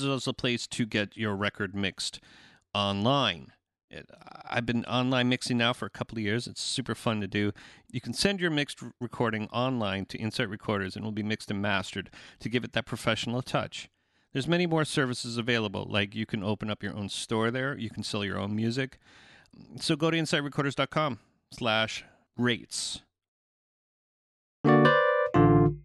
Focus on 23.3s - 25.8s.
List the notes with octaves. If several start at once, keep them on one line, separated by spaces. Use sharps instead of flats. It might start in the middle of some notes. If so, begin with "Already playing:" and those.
D3 A#3 F#4 D5
B4 C5 D5
A1 D3 F4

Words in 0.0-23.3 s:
is also a place to get your record mixed online. It, I've been online mixing now for a couple of years. It's super fun to do. You can send your mixed recording online to Insight Recorders and it will be mixed and mastered to give it that professional touch. There's many more services available, like you can open up your own store there. You can sell your own music. So go to insightrecorders.com slash rates